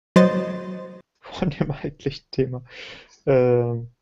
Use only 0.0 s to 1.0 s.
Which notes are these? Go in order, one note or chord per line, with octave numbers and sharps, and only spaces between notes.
F#3 C5 D#5 A6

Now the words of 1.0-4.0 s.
von dem eigentlichen Thema, äh,